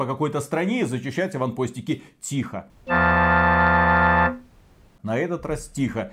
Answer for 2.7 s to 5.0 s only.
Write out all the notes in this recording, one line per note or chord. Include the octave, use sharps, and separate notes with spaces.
E2 F3 A5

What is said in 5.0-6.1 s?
На этот раз тихо,